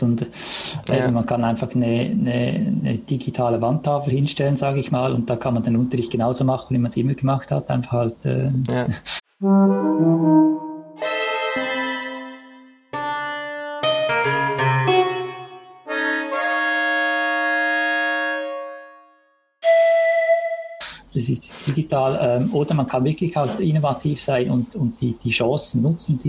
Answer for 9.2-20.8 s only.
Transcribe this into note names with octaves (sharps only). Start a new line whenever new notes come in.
G3
B4
D#4
E3
D#4
A4 C5 D#5 E5 E6
C4 B5 A6
D4
D#5
A#3
C#3
C3
F#4
C#4 D#4 A4
D#4 C#5 F5
E5